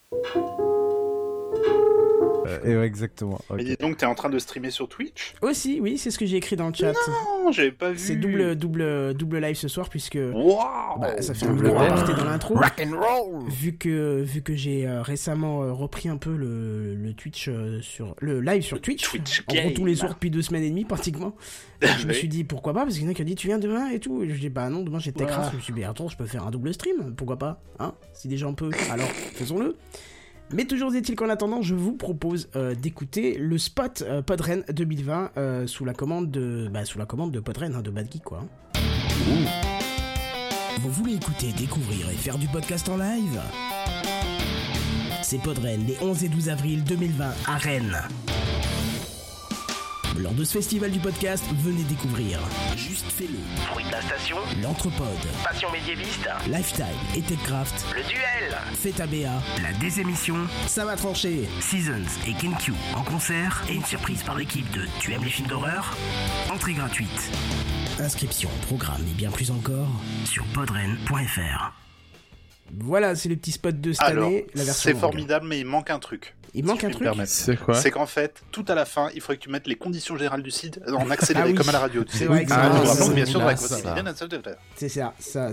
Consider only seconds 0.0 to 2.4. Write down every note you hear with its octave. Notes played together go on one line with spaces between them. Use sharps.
B4
F4
G#4
A4
G#4
A4
A4
F4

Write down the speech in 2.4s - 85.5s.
Euh, exactement. Et donc, t'es en train de streamer sur Twitch? Aussi, oui, c'est ce que j'ai écrit dans le chat. Non, j'avais pas vu. C'est double, double, double live ce soir puisque wow bah, ça fait un peu dans l'intro. Rock and roll. Vu que vu que j'ai euh, récemment euh, repris un peu le, le Twitch euh, sur le live sur Twitch, Twitch en gros tous les soirs depuis deux semaines et demie pratiquement. je me suis dit pourquoi pas parce qu'il y en a qui a dit tu viens demain et tout. Et je dis bah non demain j'ai Techcraft. Je me suis dit attends je peux faire un double stream pourquoi pas hein si des gens peuvent alors faisons-le. Mais toujours est-il qu'en attendant, je vous propose euh, d'écouter le spot euh, Podren 2020 euh, sous la commande de bah, sous la commande de Podren hein, de Bad quoi. Vous voulez écouter, découvrir et faire du podcast en live? C'est Podren les 11 et 12 avril 2020 à Rennes. Lors de ce festival du podcast, venez découvrir. Juste Fais-le, Fruit de la Station, L'Anthropode, Passion médiéviste, Lifetime et TechCraft, Le Duel, Fête ABA, La Désémission, Ça va trancher, Seasons et KenQ en concert. Et une surprise par l'équipe de Tu aimes les films d'horreur? Entrée gratuite. Inscription, programme et bien plus encore sur podren.fr. Voilà, c'est le petit spot de cette année. C'est formidable, mais il manque un truc. Il manque un truc. C'est quoi C'est qu'en fait, tout à la fin, il faudrait que tu mettes les conditions générales du site en accéléré Ah comme à la radio. C'est vrai que ça Ah, c'est ça.